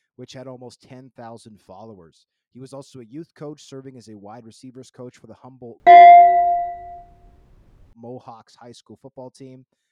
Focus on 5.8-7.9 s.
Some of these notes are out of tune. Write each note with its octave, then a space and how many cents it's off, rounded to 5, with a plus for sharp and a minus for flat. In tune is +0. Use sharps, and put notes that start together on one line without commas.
F#4 +0 F5 +0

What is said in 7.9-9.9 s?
Mohawks high school football team.